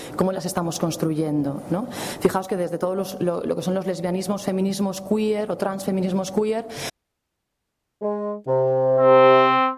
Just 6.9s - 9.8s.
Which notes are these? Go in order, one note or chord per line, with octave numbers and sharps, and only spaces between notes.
G#3
C3
C4